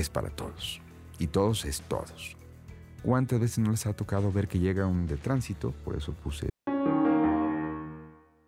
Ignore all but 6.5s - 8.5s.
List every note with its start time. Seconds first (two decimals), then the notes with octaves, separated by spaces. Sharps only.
6.67 C#4
6.86 D#3
7.05 A#3
7.24 D#2